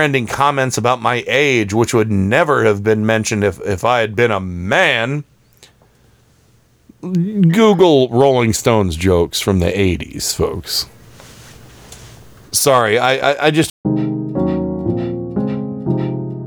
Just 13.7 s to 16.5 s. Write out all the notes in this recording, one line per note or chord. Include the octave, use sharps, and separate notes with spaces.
C3 D#3 G#3 D#4
D#2 D#3 F#3 C#4
A#2 F3 C4 F4
C#3 G#3 C4
C3 F3 G#3 D#4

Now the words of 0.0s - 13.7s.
ending comments about my age, which would never have been mentioned if, if I had been a man. Google Rolling Stones jokes from the 80s, folks. Sorry, I, I, I just